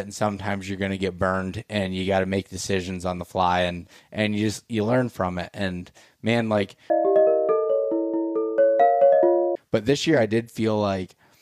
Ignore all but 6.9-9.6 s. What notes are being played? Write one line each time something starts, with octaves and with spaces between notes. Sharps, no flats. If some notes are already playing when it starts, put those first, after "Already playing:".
Already playing: E4 D5 D#5 F5
G4
D#5
A#4
A4
C#5
E4
E4
A4
C#5
A#4 F5
C#5
D#5
F4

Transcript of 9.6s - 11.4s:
but this year I did feel like